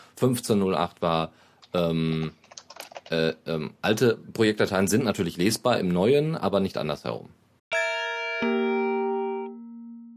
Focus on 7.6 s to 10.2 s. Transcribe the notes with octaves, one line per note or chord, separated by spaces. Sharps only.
A#4 E5 G#6 A6
A#3 G4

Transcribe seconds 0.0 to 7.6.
15.08 war, ähm, äh, ähm, alte Projektdateien sind natürlich lesbar im neuen, aber nicht andersherum,